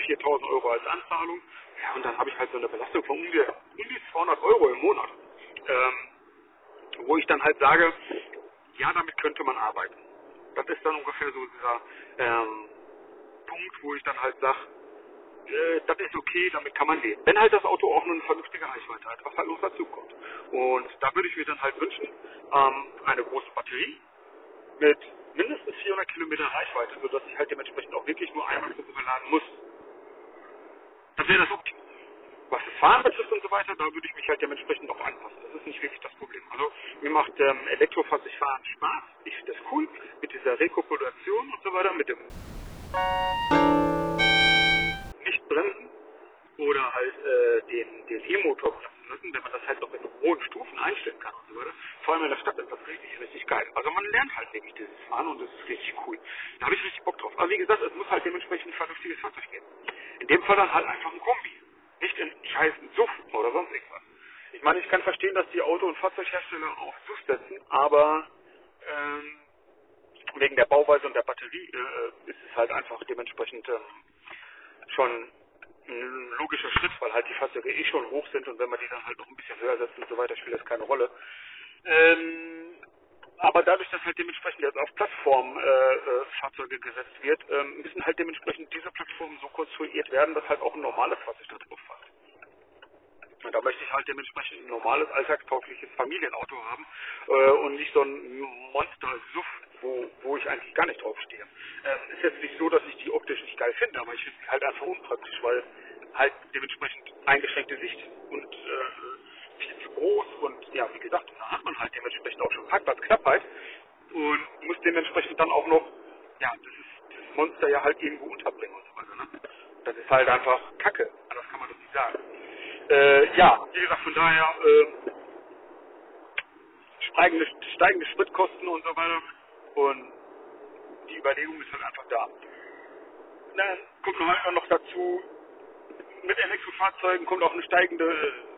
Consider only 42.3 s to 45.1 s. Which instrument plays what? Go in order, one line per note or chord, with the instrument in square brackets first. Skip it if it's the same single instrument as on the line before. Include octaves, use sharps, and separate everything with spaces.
[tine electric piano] C#5 F#5 [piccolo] A#5
[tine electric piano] E3 A4 [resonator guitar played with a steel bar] D4 C5 C#5
[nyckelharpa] G5 [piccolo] C#7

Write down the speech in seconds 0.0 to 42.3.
4.000 Euro als Anzahlung. Ja, und dann habe ich halt so eine Belastung von um um die 200 Euro im Monat. Ähm, wo ich dann halt sage, ja, damit könnte man arbeiten. Das ist dann ungefähr so dieser ähm, Punkt, wo ich dann halt sage, äh, das ist okay, damit kann man leben. Wenn halt das Auto auch nur eine vernünftige Reichweite hat, was halt los dazu kommt. Und da würde ich mir dann halt wünschen, ähm, eine große Batterie mit mindestens 400 Kilometer Reichweite, sodass ich halt dementsprechend auch wirklich nur einmal überladen muss. Das wäre das Optimum. Was das Fahren betrifft und so weiter, da würde ich mich halt dementsprechend auch anpassen. Das ist nicht wirklich das Problem. Also mir macht ähm, Elektrofahrzeugfahren Spaß. Ich finde das cool mit dieser Rekopulation und so weiter, mit dem